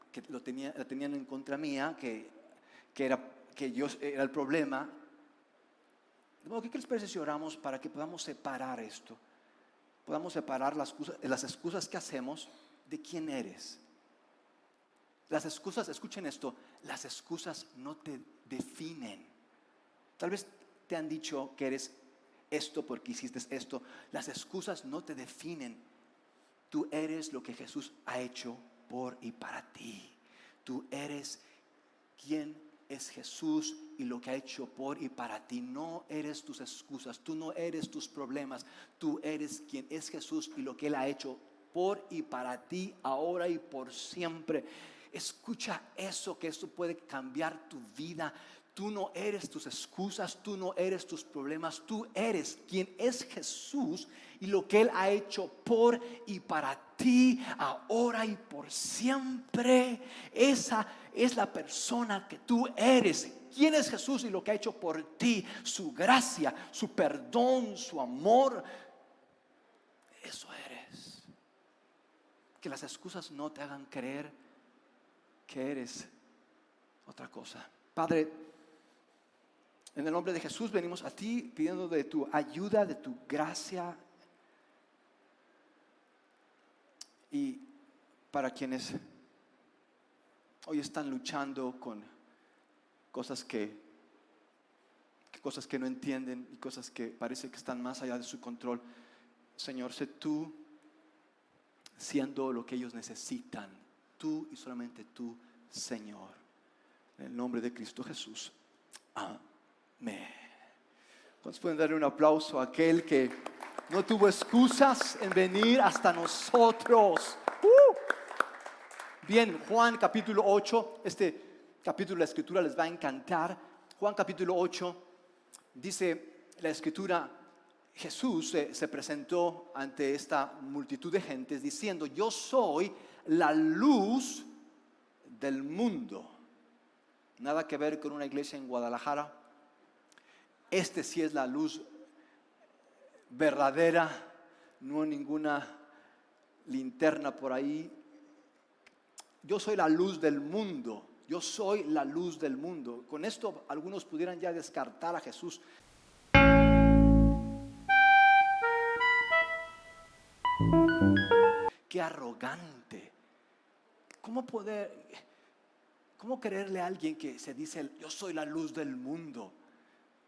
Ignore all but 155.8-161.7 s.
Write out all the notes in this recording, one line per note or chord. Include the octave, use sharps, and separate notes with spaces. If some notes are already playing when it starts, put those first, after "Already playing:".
A1 C#4
G5
A#4
B5
E5
B5
A1
E4
F#6
G2
G#6
A#4
A5